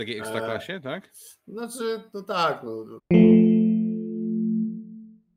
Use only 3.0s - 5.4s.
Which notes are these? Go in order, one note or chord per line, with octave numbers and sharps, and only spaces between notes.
F3 A3